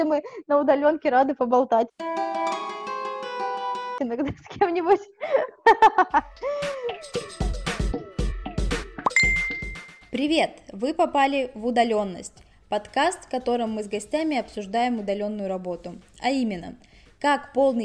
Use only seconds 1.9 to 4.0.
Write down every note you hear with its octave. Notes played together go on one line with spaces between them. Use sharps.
E4
G4
E4
D6
G#4 C#6
G#4
C5
G#4
B4
G4
B4
B4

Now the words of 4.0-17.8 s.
иногда с кем-нибудь. Привет! Вы попали в удаленность. Подкаст, в котором мы с гостями обсуждаем удаленную работу. А именно– как полный